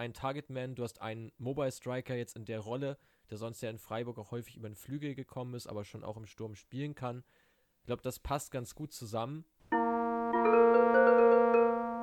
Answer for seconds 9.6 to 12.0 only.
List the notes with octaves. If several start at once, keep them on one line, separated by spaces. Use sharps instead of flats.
A#3 E4
A#3 F4
A4
A#4
B4
C5
B4
A#4
B4
A#4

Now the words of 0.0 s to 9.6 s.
einen Targetman, du hast einen Mobile Striker jetzt in der Rolle, der sonst ja in Freiburg auch häufig über den Flügel gekommen ist, aber schon auch im Sturm spielen kann. Ich glaube, das passt ganz gut zusammen.